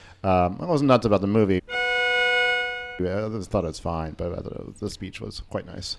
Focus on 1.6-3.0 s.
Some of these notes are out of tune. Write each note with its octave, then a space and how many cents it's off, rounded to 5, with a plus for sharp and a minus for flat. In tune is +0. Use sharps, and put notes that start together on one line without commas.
B4 +0 F#5 -30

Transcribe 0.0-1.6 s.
Um, I wasn't nuts about the movie.